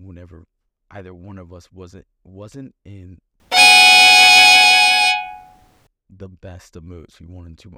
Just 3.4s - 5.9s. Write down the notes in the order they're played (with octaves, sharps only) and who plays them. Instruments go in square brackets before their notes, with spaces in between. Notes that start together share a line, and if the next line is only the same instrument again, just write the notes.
[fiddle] F#5 G#5